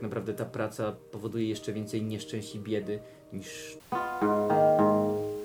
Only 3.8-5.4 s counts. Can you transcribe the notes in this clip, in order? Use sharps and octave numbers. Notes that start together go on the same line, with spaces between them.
B3 F4
G#2
D#3 A#3
G#2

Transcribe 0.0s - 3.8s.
naprawdę ta praca powoduje jeszcze więcej nieszczęść i biedy niż